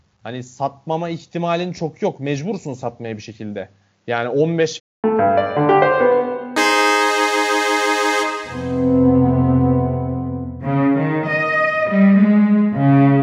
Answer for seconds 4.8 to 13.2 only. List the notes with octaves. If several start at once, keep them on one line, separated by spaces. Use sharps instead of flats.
A3
G2
D5
D3
G4
C5
B3
D#4 G#4 C5
F2 C3 B3 C4
C#3
D#3
D#5
G3
G#3
C#3